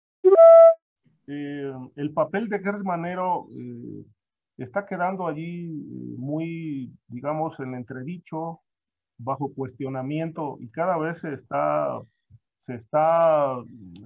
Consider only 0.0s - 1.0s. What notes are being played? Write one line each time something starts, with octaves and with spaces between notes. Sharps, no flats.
F#4
G4
E5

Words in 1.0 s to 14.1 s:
eh, el papel de Gers Manero eh, está quedando allí eh, muy, digamos, en entredicho, bajo cuestionamiento y cada vez se está, se está